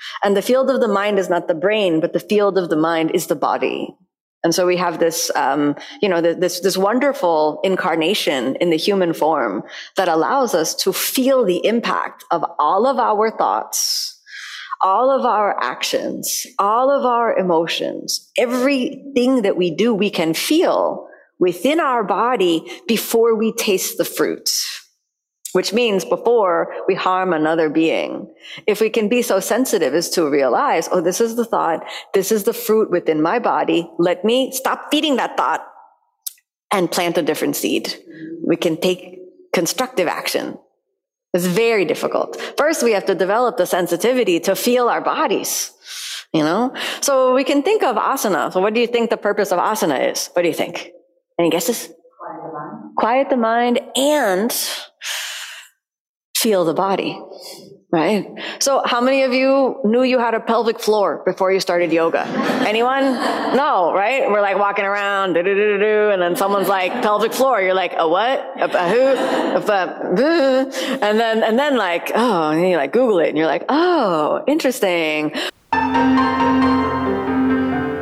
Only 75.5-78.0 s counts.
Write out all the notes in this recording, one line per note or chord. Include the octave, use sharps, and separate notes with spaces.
F2 A5
C4 A#5
F2 C6
C4 A#5
F2 C6
C3
G3
F2
C4
D3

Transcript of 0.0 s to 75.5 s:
And the field of the mind is not the brain, but the field of the mind is the body. And so we have this, um, you know, this, this wonderful incarnation in the human form that allows us to feel the impact of all of our thoughts, all of our actions, all of our emotions, everything that we do, we can feel within our body before we taste the fruits which means before we harm another being. If we can be so sensitive as to realize, oh, this is the thought, this is the fruit within my body, let me stop feeding that thought and plant a different seed. We can take constructive action. It's very difficult. First, we have to develop the sensitivity to feel our bodies. You know? So we can think of asana. So what do you think the purpose of asana is? What do you think? Any guesses? Quiet the mind. Quiet the mind and feel the body. Right. So how many of you knew you had a pelvic floor before you started yoga? Anyone? No, right? We're like walking around, and then someone's like pelvic floor. You're like, a what? A, a who? A, and then, and then like, oh, and you like Google it and you're like, oh, interesting.